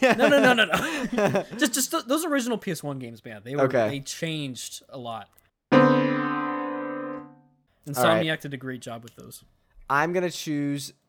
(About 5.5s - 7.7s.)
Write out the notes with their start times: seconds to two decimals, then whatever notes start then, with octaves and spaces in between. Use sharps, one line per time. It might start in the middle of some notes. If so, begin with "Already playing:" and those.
5.72 D3 B3 C4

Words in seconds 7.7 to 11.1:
All right. Insomniac did a great job with those. I'm gonna choose